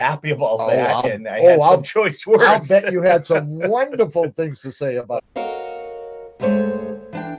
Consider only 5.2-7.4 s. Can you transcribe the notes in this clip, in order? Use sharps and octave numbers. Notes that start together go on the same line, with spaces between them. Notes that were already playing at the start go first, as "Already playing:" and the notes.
F#4 A#4 C#5 D#5 F5
D2 G2 G#3 A3 C5 C#5
E3 D4 G5